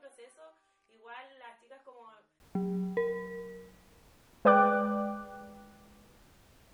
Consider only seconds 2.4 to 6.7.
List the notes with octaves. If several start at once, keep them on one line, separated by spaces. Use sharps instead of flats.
F#3
A#4
G#3 B4 D5 G5 D6 F#6